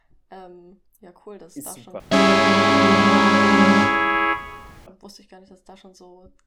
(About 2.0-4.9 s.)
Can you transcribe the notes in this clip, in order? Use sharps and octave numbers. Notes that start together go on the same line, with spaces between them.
G#2 G3 C#4 E4 G#4 C#5 E5